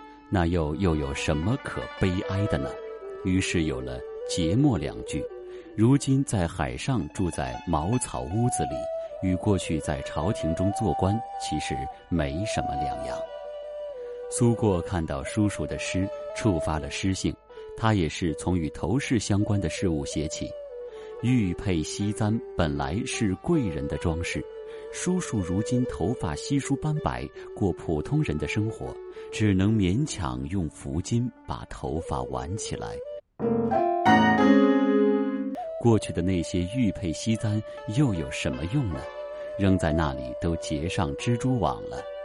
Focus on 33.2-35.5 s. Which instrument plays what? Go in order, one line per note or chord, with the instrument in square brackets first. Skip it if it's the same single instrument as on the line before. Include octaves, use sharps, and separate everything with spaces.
[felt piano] F1 A#3
F4 E5 G5
[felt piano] A1 E2 [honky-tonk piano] F#5 A#5 A#6
[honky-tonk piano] G#3 G#4 [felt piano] C4 C#4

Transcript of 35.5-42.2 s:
过去的那些玉佩西簪又有什么用呢？扔在那里都结上蜘蛛网了。